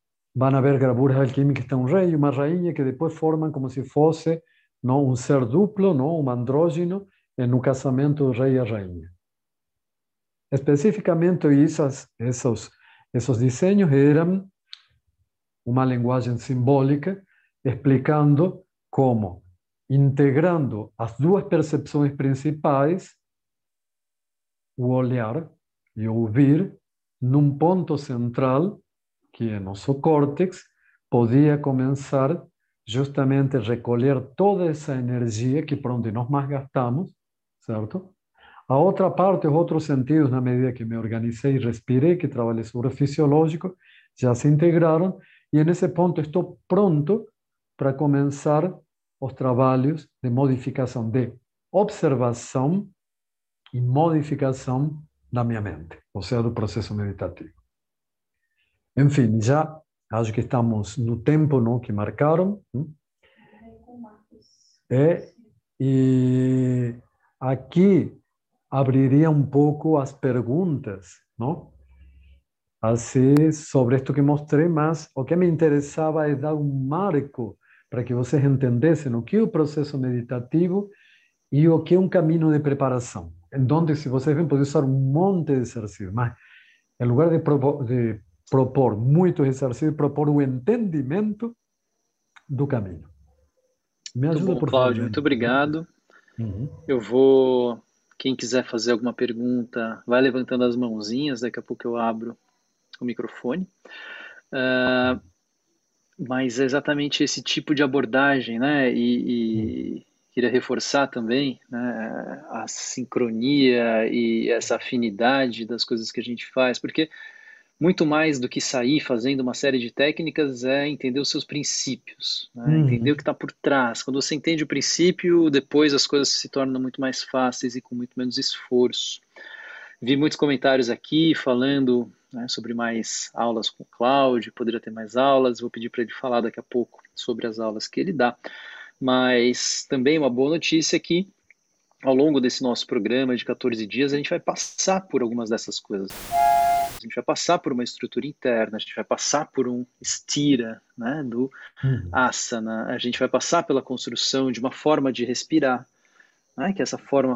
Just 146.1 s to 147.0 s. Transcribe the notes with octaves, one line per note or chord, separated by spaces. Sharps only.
F5 G#5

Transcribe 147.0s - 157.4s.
A gente vai passar por uma estrutura interna, a gente vai passar por um estira né, do uhum. asana, a gente vai passar pela construção de uma forma de respirar, né, que é essa forma